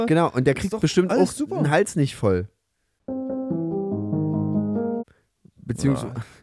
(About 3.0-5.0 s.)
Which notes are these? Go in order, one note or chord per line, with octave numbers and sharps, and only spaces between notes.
C4
C4
E3
G3
G#2
D#3
G#2
G#3
A#3